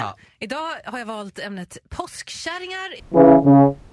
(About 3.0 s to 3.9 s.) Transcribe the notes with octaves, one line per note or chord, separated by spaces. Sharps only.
C#3 E3
C#3